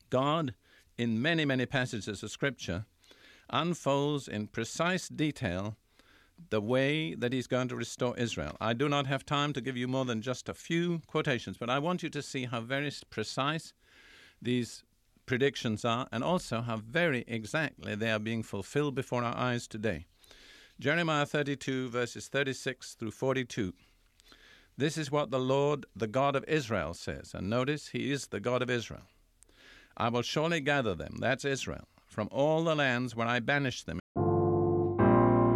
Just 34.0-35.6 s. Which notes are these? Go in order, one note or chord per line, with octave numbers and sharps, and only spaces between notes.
A1 G2 D3 F3 F4
A#1 A#2 G3 C4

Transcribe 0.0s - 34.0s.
God, in many, many passages of Scripture, unfolds in precise detail the way that he's going to restore Israel. I do not have time to give you more than just a few quotations, but I want you to see how very precise these predictions are and also how very exactly they are being fulfilled before our eyes today. Jeremiah 32, verses 36 through 42. This is what the Lord, the God of Israel, says. And notice, He is the God of Israel. I will surely gather them, that's Israel, from all the lands where I banished them